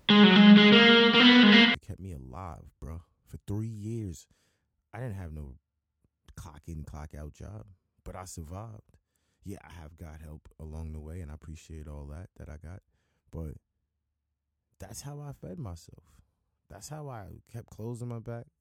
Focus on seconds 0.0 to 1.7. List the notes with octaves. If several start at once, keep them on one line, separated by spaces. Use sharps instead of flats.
G#3
F#3
G#3
G#3
A#3
A#3
B3
G#3
A#3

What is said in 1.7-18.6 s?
It kept me alive, bro. For three years, I didn't have no clock in, clock out job, but I survived. Yeah, I have got help along the way, and I appreciate all that that I got. But that's how I fed myself. That's how I kept clothes on my back.